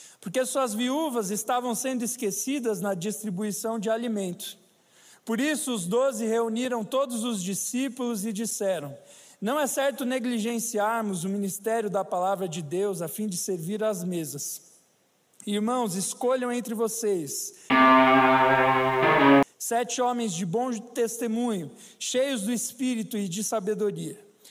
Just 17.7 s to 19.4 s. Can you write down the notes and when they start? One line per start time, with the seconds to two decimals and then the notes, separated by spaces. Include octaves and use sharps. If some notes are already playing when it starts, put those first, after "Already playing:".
17.71 C3
19.02 D#3
19.19 C#3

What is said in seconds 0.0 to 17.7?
porque suas viúvas estavam sendo esquecidas na distribuição de alimento. Por isso, os doze reuniram todos os discípulos e disseram: não é certo negligenciarmos o ministério da palavra de Deus a fim de servir às mesas. Irmãos, escolham entre vocês